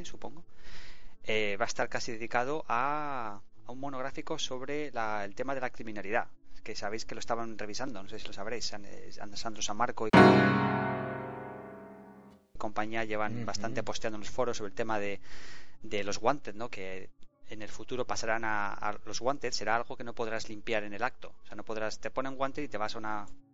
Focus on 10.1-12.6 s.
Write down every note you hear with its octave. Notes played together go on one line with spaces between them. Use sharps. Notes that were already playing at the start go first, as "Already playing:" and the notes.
C2 G#2 C#3 G#3 A#3 F#4